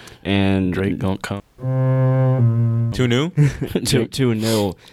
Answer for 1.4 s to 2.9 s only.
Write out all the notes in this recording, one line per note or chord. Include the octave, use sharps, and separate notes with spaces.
C3
A#2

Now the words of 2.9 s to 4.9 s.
Two new? two two 0